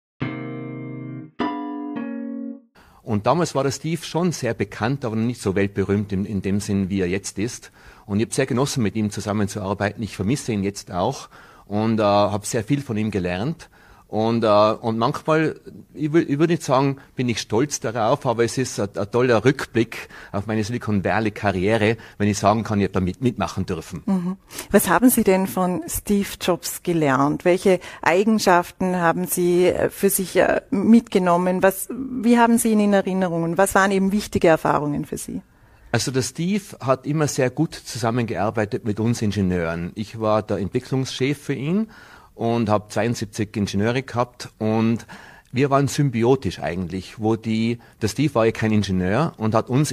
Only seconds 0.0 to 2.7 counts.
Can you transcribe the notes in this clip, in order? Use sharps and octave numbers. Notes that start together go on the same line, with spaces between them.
C3 D#3 A#3
B3 D4 G#4 F5 B5
A#3 C#4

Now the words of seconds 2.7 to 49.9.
Und damals war der Steve schon sehr bekannt, aber nicht so weltberühmt in, in dem Sinn, wie er jetzt ist. Und ich habe sehr genossen, mit ihm zusammenzuarbeiten. Ich vermisse ihn jetzt auch und äh, habe sehr viel von ihm gelernt. Und, äh, und manchmal, ich, will, ich würde nicht sagen, bin ich stolz darauf, aber es ist ein, ein toller Rückblick auf meine Silicon Valley Karriere, wenn ich sagen kann, ich habe da mit, mitmachen dürfen. Mhm. Was haben Sie denn von Steve Jobs gelernt? Welche Eigenschaften haben Sie äh, für sich äh, mitgenommen? Was, wie haben Sie ihn in Erinnerung? Was waren eben wichtige Erfahrungen für Sie? Also der Steve hat immer sehr gut zusammengearbeitet mit uns Ingenieuren. Ich war der Entwicklungschef für ihn und habe 72 Ingenieure gehabt und wir waren symbiotisch eigentlich, wo die, der Steve war ja kein Ingenieur und hat uns